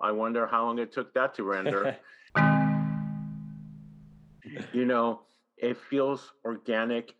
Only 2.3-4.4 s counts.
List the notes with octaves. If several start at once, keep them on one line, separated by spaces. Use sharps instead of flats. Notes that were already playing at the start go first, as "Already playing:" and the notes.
B2 D#3 G#3 C4